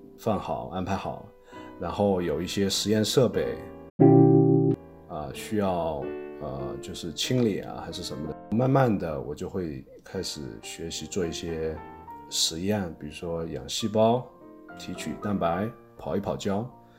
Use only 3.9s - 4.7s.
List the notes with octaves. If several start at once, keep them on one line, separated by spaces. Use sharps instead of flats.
B2 D#3 C#4 E4 F4 G4